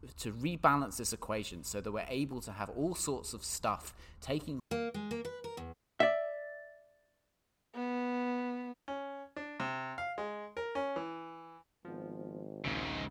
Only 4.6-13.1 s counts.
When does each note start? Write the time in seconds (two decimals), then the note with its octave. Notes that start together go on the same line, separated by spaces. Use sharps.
4.71 A#3
4.94 G#3
5.11 A#3
5.25 B4
5.44 A#4
5.57 E2
6.00 D5 E5
7.75 B3
8.88 C#4
9.36 D4
9.60 C3
9.98 F5
10.18 G#3
10.57 A#4
10.75 C#4
10.96 E3
11.85 G#1 F3 B3
12.64 A#1 D#2 G#2 C#3 E5